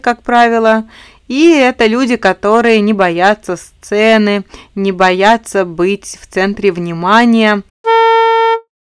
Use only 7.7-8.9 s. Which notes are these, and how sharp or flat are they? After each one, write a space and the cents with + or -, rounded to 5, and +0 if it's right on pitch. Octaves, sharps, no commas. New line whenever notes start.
A#4 -45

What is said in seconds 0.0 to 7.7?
как правило, и это люди, которые не боятся сцены, не боятся быть в центре внимания,